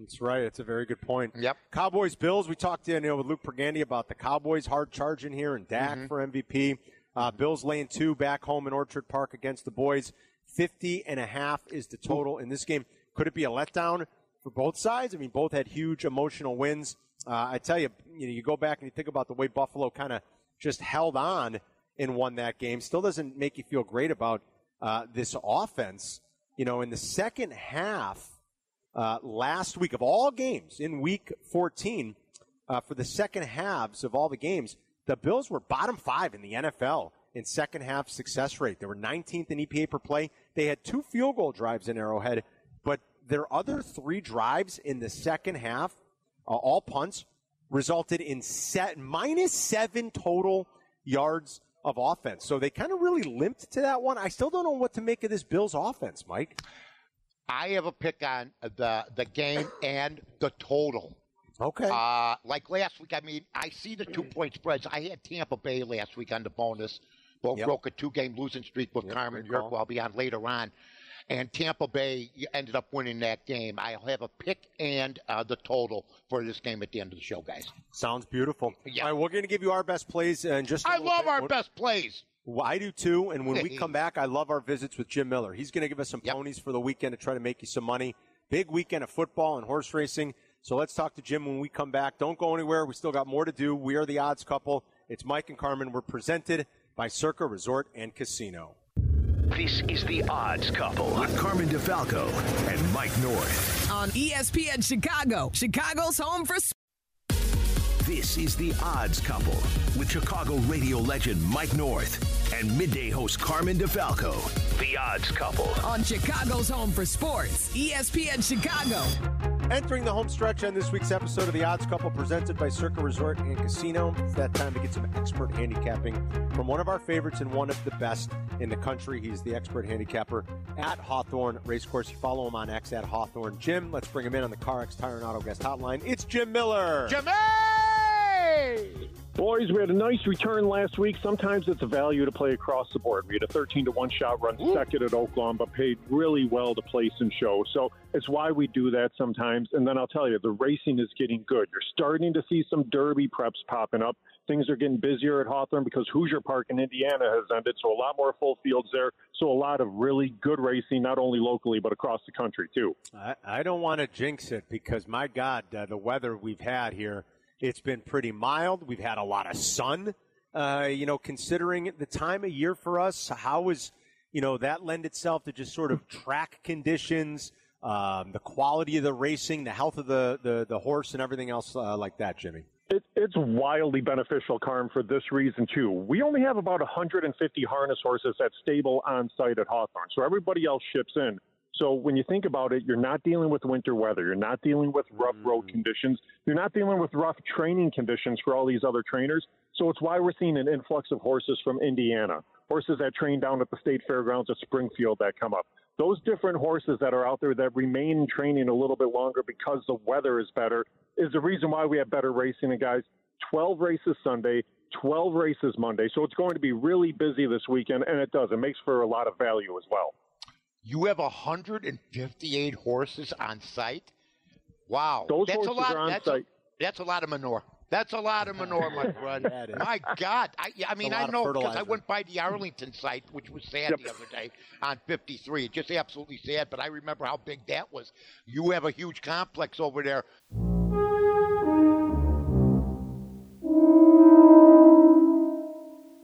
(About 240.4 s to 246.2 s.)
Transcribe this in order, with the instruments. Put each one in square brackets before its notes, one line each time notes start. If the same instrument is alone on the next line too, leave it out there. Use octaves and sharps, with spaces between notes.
[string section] A#1
G#4
D#4
D2
C2
[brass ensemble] C#4 D#4 [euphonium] E4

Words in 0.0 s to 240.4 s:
That's right. It's a very good point. Yep. Cowboys Bills. We talked to you know with Luke Pergande about the Cowboys hard charging here and Dak Mm-hmm. for MVP. Uh, Bills laying two back home in Orchard Park against the boys. 50 and a half is the total in this game. Could it be a letdown for both sides? I mean, both had huge emotional wins. Uh, I tell you, you know, you go back and you think about the way Buffalo kind of just held on and won that game. Still doesn't make you feel great about uh, this offense. You know, in the second half, uh, last week of all games in week 14 uh, for the second halves of all the games, the Bills were bottom five in the NFL in second half success rate. They were 19th in EPA per play. They had two field goal drives in Arrowhead, but their other three drives in the second half, uh, all punts, resulted in set minus seven total yards of offense. So they kind of really limped to that one. I still don't know what to make of this Bills offense, Mike. I have a pick on the the game and the total. Okay. Uh, like last week, I mean, I see the two point spreads. I had Tampa Bay last week on the bonus, but Yep. broke a two game losing streak with Carmen great call. York. I'll be on later on. And Tampa Bay ended up winning that game. I'll have a pick and uh, the total for this game at the end of the show, guys. Sounds beautiful. Yeah. All right, we're going to give you our best plays and just. I love our best plays. Well, I do too. And when we come back, I love our visits with Jim Miller. He's going to give us some Yep. ponies for the weekend to try to make you some money. Big weekend of football and horse racing. So let's talk to Jim when we come back. Don't go anywhere. We still got more to do. We are the odds couple. It's Mike and Carmen. We're presented by Circa Resort and Casino. This is the Odds Couple with Carmen DeFalco and Mike North. On ESPN Chicago, Chicago's home for sports. This is the Odds Couple with Chicago radio legend Mike North and midday host Carmen DeFalco. The Odds Couple. on Chicago's home for sports, ESPN Chicago. Entering the home stretch on this week's episode of The Odds Couple presented by Circa Resort and Casino. It's that time to get some expert handicapping from one of our favorites and one of the best in the country. He's the expert handicapper at Hawthorne Racecourse. You follow him on X at Hawthorne Jim. Let's bring him in on the CarX Tire and Auto Guest Hotline. It's Jim Miller. Jimmy! Boys, we had a nice return last week. Sometimes it's a value to play across the board. We had a 13 to 1 shot run second at Oaklawn, but paid really well to place and show. So it's why we do that sometimes. And then I'll tell you, the racing is getting good. You're starting to see some derby preps popping up. Things are getting busier at Hawthorne because Hoosier Park in Indiana has ended, so a lot more full fields there. So a lot of really good racing, not only locally, but across the country, too. I, I don't want to jinx it because, my God, uh, the weather we've had here, it's been pretty mild. We've had a lot of sun. Uh, you know, considering the time of year for us, how is, you know, that lend itself to just sort of track conditions, um, the quality of the racing, the health of the, the, the horse, and everything else uh, like that, Jimmy? It, it's wildly beneficial, Carm, for this reason, too. We only have about 150 harness horses at stable on site at Hawthorne, so everybody else ships in. So when you think about it, you're not dealing with winter weather. You're not dealing with rough road conditions. You're not dealing with rough training conditions for all these other trainers. So it's why we're seeing an influx of horses from Indiana, horses that train down at the state fairgrounds at Springfield that come up. Those different horses that are out there that remain training a little bit longer because the weather is better is the reason why we have better racing. And guys, 12 races Sunday, 12 races Monday. So it's going to be really busy this weekend, and it does. It makes for a lot of value as well. You have 158 horses on site. Wow, Those that's a lot. are on that's, site. A, that's a lot of manure. That's a lot of manure, my friend. My God, I, I mean, I know because I went by the Arlington site, which was sad the other day on 53. It's just absolutely sad, but I remember how big that was. You have a huge complex over there,